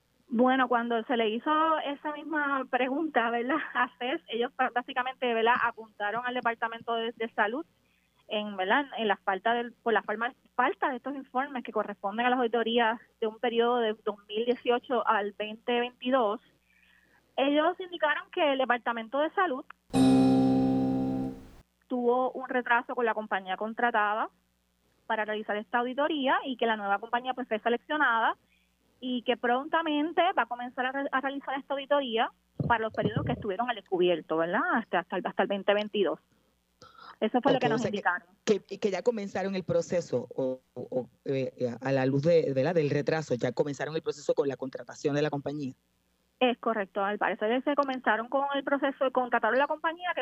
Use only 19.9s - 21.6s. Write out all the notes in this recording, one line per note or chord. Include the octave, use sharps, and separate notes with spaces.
C2 F#2 C3 D#6